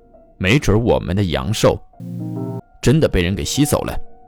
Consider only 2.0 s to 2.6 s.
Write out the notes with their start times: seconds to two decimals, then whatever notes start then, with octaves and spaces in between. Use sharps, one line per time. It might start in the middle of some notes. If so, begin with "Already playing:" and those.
Already playing: A#2 F3 C4
2.20 D#3
2.36 C3